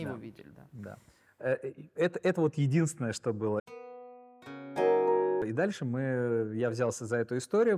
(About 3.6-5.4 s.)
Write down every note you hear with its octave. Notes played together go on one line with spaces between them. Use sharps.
B3
C#3 F#4
F#3 A#3 D#4 D#5 E5 G#5
A#4